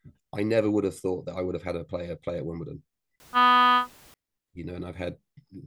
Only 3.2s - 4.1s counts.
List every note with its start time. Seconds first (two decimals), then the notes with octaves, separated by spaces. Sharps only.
3.35 B3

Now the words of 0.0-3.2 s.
I never would have thought that I would have had a player play at Wimbledon.